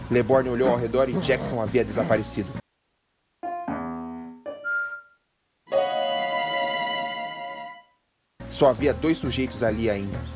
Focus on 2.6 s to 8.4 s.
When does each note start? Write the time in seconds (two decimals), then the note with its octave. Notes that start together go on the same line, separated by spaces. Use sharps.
3.43 F4
3.68 E2
4.46 D5
4.65 F6
5.72 C#5 D#5 F5 F#5 B5